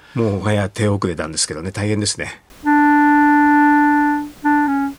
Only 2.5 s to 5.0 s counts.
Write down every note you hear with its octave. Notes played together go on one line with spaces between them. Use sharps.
D4
D4
C#4